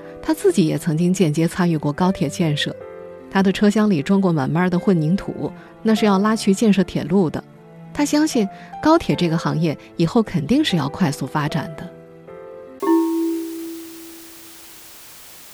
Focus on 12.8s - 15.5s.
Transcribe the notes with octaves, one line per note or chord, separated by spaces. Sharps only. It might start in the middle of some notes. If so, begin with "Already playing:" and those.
E4 G4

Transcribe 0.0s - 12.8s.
他自己也曾经间接参与过高铁建设。他的车厢里装过满满的混凝土，那是要拉去建设铁路的。他相信高铁这个行业以后肯定是要快速发展的。